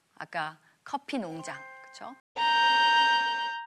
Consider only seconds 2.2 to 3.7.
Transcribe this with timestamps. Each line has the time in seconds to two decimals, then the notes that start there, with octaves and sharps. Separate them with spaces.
2.38 A#5 G6